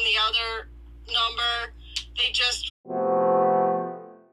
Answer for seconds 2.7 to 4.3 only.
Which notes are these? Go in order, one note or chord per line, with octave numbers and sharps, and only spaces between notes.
C3 F3 A3 B3 F#4